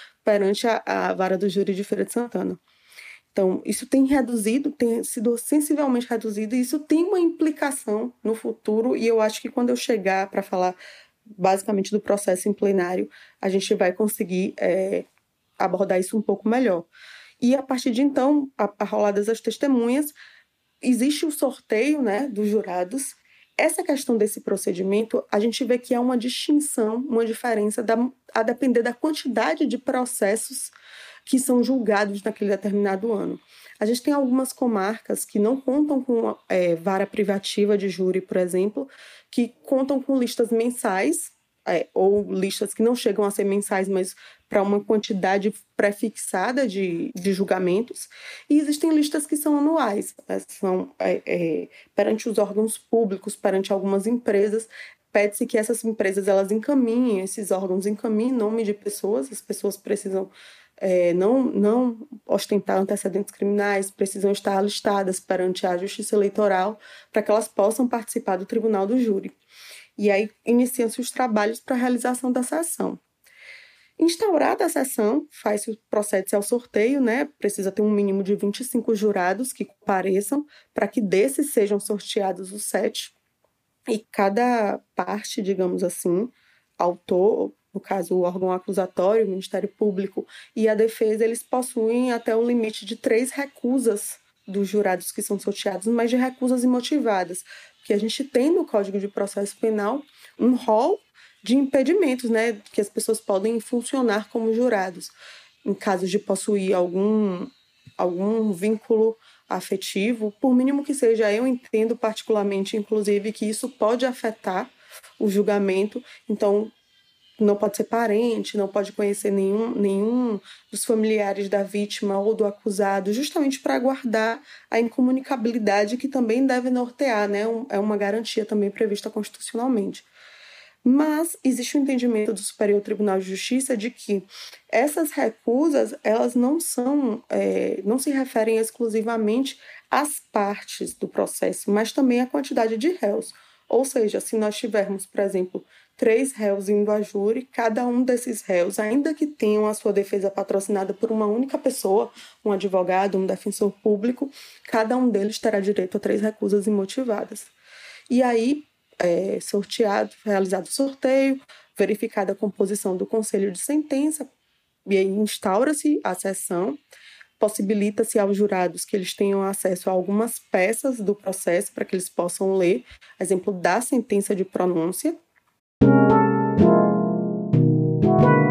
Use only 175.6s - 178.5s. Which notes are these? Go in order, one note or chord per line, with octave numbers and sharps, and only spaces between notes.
C3 G#3 A#3 C#4 A#4
A4
F3 G#3 A#3 E4 F4
B2 D#3
G#3 E4 F#4
D3 A#3 B4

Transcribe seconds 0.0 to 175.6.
perante a, a vara do júri de Feira de Santana. Então, isso tem reduzido, tem sido sensivelmente reduzido, e isso tem uma implicação no futuro, e eu acho que quando eu chegar para falar basicamente do processo em plenário, a gente vai conseguir é, abordar isso um pouco melhor. E a partir de então, arroladas as testemunhas, existe o sorteio né, dos jurados, essa questão desse procedimento, a gente vê que há uma distinção, uma diferença da, a depender da quantidade de processos que são julgados naquele determinado ano. A gente tem algumas comarcas que não contam com é, vara privativa de júri, por exemplo, que contam com listas mensais é, ou listas que não chegam a ser mensais, mas para uma quantidade prefixada de, de julgamentos, e existem listas que são anuais, né, são é, é, perante os órgãos públicos, perante algumas empresas, pede-se que essas empresas elas encaminhem, esses órgãos encaminhem nome de pessoas, as pessoas precisam é, não, não ostentar antecedentes criminais, precisam estar alistadas perante a Justiça Eleitoral para que elas possam participar do Tribunal do Júri. E aí iniciam-se os trabalhos para a realização da sessão. Instaurada a sessão, faz-se procede-se ao sorteio, né? Precisa ter um mínimo de 25 jurados que compareçam para que desses sejam sorteados os sete. E cada parte, digamos assim, autor, no caso o órgão acusatório, o Ministério Público e a defesa, eles possuem até um limite de três recusas dos jurados que são sorteados, mas de recusas imotivadas, que a gente tem no Código de Processo Penal um rol de impedimentos, né, que as pessoas podem funcionar como jurados, em caso de possuir algum algum vínculo afetivo, por mínimo que seja, eu entendo particularmente, inclusive, que isso pode afetar o julgamento. Então, não pode ser parente, não pode conhecer nenhum, nenhum dos familiares da vítima ou do acusado, justamente para guardar a incomunicabilidade que também deve nortear, né? é uma garantia também prevista constitucionalmente. Mas existe o um entendimento do Superior Tribunal de Justiça de que essas recusas elas não são, é, não se referem exclusivamente às partes do processo, mas também à quantidade de réus. Ou seja, se nós tivermos, por exemplo, três réus indo a júri, cada um desses réus, ainda que tenham a sua defesa patrocinada por uma única pessoa, um advogado, um defensor público, cada um deles terá direito a três recusas imotivadas. E aí, é, sorteado, realizado o sorteio, verificada a composição do conselho de sentença, e aí instaura-se a sessão, possibilita-se aos jurados que eles tenham acesso a algumas peças do processo para que eles possam ler, exemplo da sentença de pronúncia,